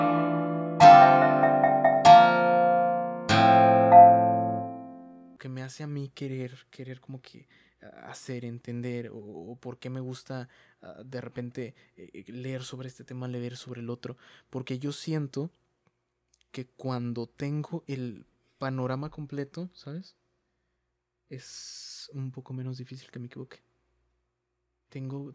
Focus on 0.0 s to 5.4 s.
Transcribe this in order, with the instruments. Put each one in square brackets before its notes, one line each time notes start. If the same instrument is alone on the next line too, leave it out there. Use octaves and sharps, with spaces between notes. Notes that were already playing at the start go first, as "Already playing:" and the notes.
Already playing: [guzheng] E3 A3 D4 F4
[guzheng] D3 G3 C4 F4 A4 [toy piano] F5 A5
[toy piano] E5 G5
C5 E5
E5 G5
E5 G5
E5 G5
[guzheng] F3 A#3 F4 [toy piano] F5 A5
[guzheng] A2 F3 C4
[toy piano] F5 A5